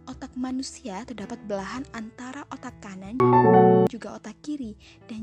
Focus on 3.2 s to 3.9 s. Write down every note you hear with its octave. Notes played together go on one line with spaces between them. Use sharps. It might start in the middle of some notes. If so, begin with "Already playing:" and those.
Already playing: B2 C#6
A5
F#3 A3
F#5